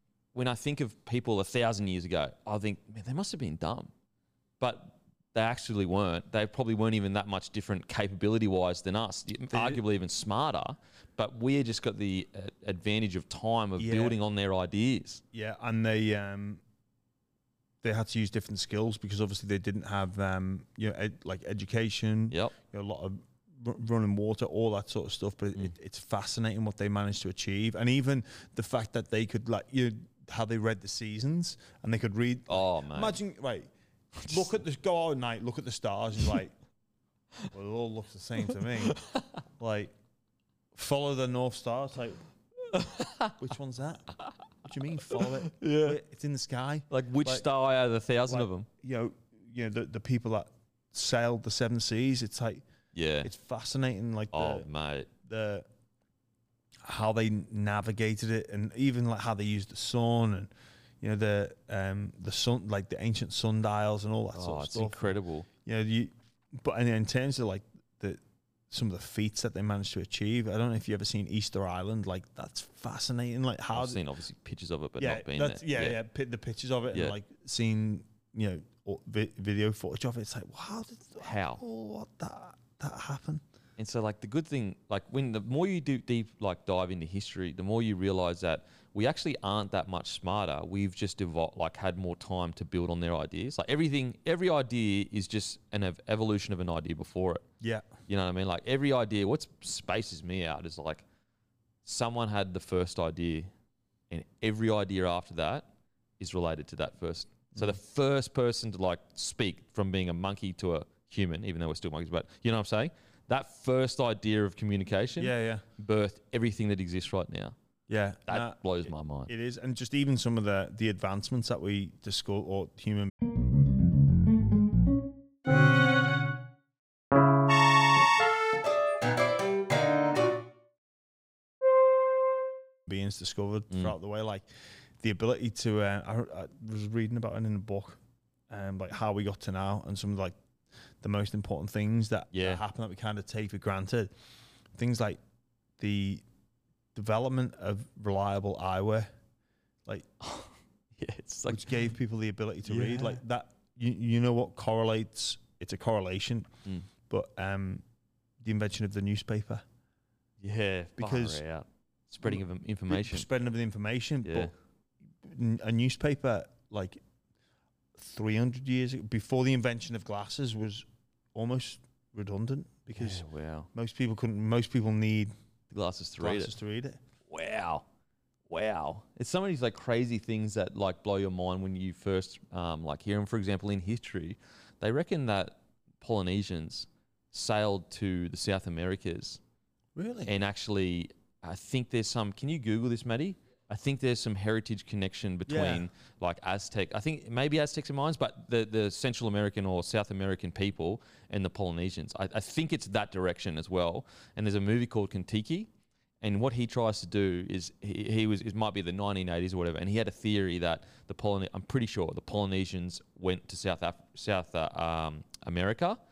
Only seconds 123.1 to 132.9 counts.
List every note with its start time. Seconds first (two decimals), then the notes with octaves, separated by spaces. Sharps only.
123.22 A#3
123.36 B1
123.53 C#2
123.66 C2
123.79 F2
123.92 C#2
124.08 F1
124.27 A3
124.39 G#1
124.52 G#3
124.73 A#1
124.87 C#4
125.47 B2 D3 C4 C#4 F#5
127.12 C#3 E4
127.49 A5 A#5 C#6
128.20 A4 F5
128.64 G#4 D5 E5
129.02 A#2 D#3 B3
129.17 E4 C5 D5
129.39 G3
129.70 D3 D#3 A#3 D#4
130.15 A#2 F4 F#4 D5
131.61 C5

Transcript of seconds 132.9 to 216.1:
beings discovered Mm. throughout the way, like the ability to. Uh, I, I was reading about it in a book, um, like how we got to now, and some of like the most important things that, Yeah. that happen that we kind of take for granted. Things like the development of reliable eyewear, like yeah, it's like which gave people the ability to read like that. You you know what correlates? It's a correlation, Mm. but um, the invention of the newspaper. yeah, Because- spreading of information. spreading of the information. Yeah. But a newspaper, like 300 years ago, before the invention of glasses, was almost redundant because Yeah, wow, most people couldn't. Most people need the glasses to read glasses it. to read it. Wow. Wow. It's some of these like crazy things that like blow your mind when you first um, like hear them. For example, in history, they reckon that Polynesians sailed to the South Americas Really? and actually, I think there's some. Can you Google this, Maddie? I think there's some heritage connection between Yeah. like Aztec. I think maybe Aztecs and Mayans, but the, the Central American or South American people and the Polynesians. I, I think it's that direction as well. And there's a movie called Kon-Tiki. And what he tries to do is he, he was it might be the 1980s or whatever, and he had a theory that the Polyne- I'm pretty sure the Polynesians went to South Af- South uh, um, America